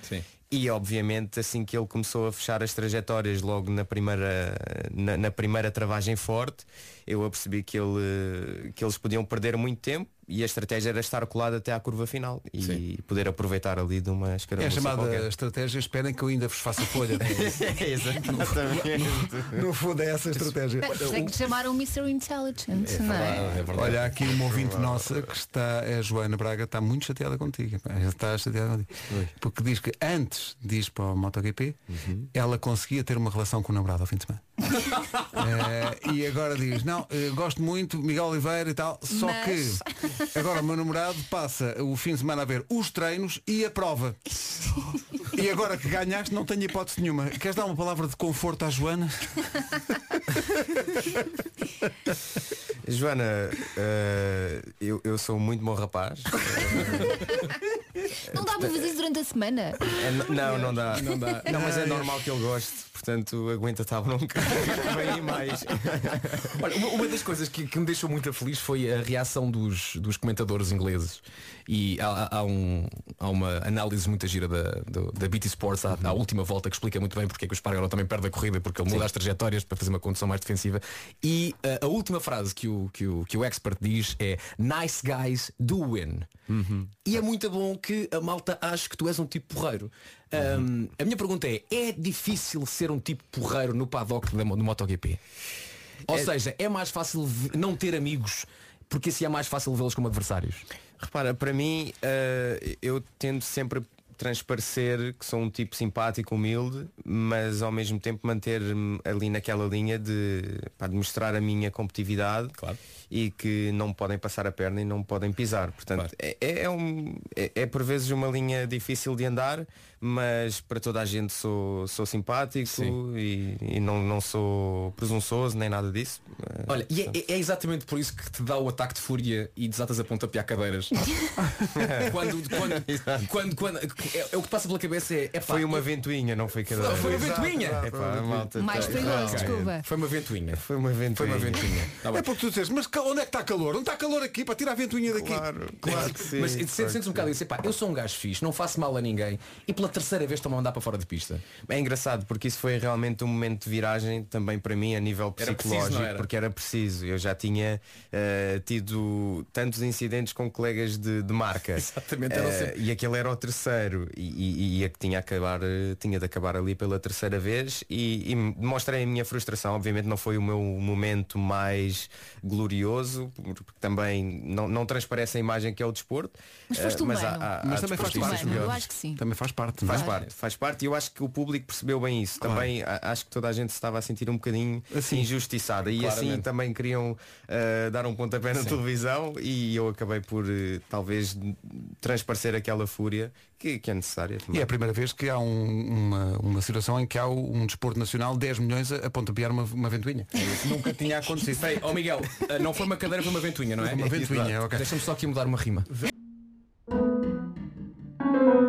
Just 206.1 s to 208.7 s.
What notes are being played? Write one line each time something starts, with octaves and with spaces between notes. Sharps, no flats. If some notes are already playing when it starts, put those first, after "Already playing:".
Already playing: A#3
A#3
A3 B3
F3
D#3
D#3
D3
D#3 C#4
C4
B3
D3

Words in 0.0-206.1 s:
Sim. E obviamente assim que ele começou a fechar as trajetórias logo na primeira, na, na primeira travagem forte, eu apercebi que, ele, que eles podiam perder muito tempo e a estratégia era estar colado até à curva final e poder aproveitar ali de uma É a escaramuça chamada qualquer. estratégia, esperem que eu ainda vos faça folha. Exatamente. No fundo é essa a estratégia. Tem que chamar um Mr. Intelligent, não é? Olha, há aqui uma ouvinte nossa que está, é a Joana Braga, está muito chateada contigo. Está chateada contigo. Porque diz que antes de ir para o MotoGP, ela conseguia ter uma relação com o namorado ao fim de semana. Eh, e agora diz, não, eh, gosto muito, Miguel Oliveira e tal, só Mas- que agora o meu namorado passa o fim de semana a ver os treinos e a prova. e agora que ganhaste não tenho hipótese nenhuma. Queres dar uma palavra de conforto à Joana? Joana, eh, eu, eu sou muito bom rapaz. Não dá para fazer isso durante a semana. É, n- não, não dá. Não dá. Não, mas é normal que ele goste, portanto aguenta estar bronca. Vem aí mais. Olha, uma, uma das coisas que, que me deixou muito feliz foi a reação dos, dos comentadores ingleses. E há, há um- há uma análise muito gira da, do- da BT Sports à, à última volta que explica muito bem porque é que o Espargaró também perde a corrida, porque ele muda as trajetórias para fazer uma condução mais defensiva. E uh, a última frase que o, que, o, que o expert diz é Nice guys do win. E é muito bom que a malta ache que tu és um tipo porreiro. Um, a minha pergunta é, é difícil ser um tipo porreiro no paddock da, do MotoGP? Ou seja, é mais fácil não ter amigos porque assim é mais fácil vê-los como adversários. Repara, para mim, eh, eu tento sempre transparecer que sou um tipo simpático, humilde, mas ao mesmo tempo manter-me ali naquela linha de, pá, de mostrar a minha competitividade Claro. E que não podem passar a perna e não podem pisar. Portanto, é, é, um, é, é por vezes uma linha difícil de andar, mas para toda a gente sou, sou simpático Sim. e, e não, não sou presunçoso nem nada disso. Olha, e é, é exatamente por isso que te dá o ataque de fúria e desatas a pontapear cadeiras. quando, quando, quando, quando, é, é o que passa pela cabeça é, é pá, Foi uma eu- ventoinha, não foi cadeira. Foi uma ventoinha. É pá, a malta Mais tá- perigoso, Ok. desculpa. Foi uma ventoinha. Foi uma ventoinha. Foi uma ventoinha. Tá. É porque tu disseste, mas onde é que está calor? Não está calor aqui para tirar a ventoinha daqui. Claro, claro que sim. Mas claro sentes um bocado isso, epá, eu sou um gajo fixe, não faço mal a ninguém e pela terceira vez estou-me a andar para fora de pista. É engraçado porque isso foi realmente um momento de viragem também para mim a nível Era psicológico, preciso, era? porque era preciso. Eu já tinha eh, tido tantos incidentes com colegas de, de marca. Exatamente, Eh, sempre- E aquele era o terceiro e, e, e a que tinha, acabar, eh, tinha de acabar ali pela terceira vez e, e mostrei a minha frustração. Obviamente não foi o meu momento mais glorioso, porque também não, não transparece a imagem que é o desporto. Mas foste Eh, humano. há- há- Mas há também faz parte. Eu melhores. acho que sim. Também faz parte, não é? Faz parte, faz parte e eu acho que o público percebeu bem isso. Também a- acho que toda a gente se estava a sentir um bocadinho Assim. injustiçada e assim Claramente. também queriam uh, dar um pontapé na televisão e eu acabei por uh, talvez transparecer aquela fúria que, que é necessária. E também. é a primeira vez que há um- uma, uma situação em que há um desporto nacional 10 milhões a, a pontapear uma, uma ventoinha. Nunca tinha acontecido. Aí, ó Miguel, não foi uma cadeira, foi uma ventoinha, não é? Uma ventoinha, ok. Deixa-me só aqui mudar uma rima.